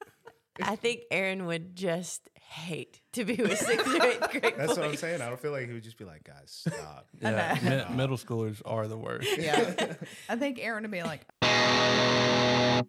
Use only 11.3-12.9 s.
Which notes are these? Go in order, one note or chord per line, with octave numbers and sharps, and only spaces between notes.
B2 G#3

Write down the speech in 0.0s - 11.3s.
I think Aaron would just hate to be with sixth or eighth grade That's what I'm saying. I don't feel like he would just be like, guys, stop. Yeah, mi- middle schoolers are the worst. Yeah, I think Aaron would be like,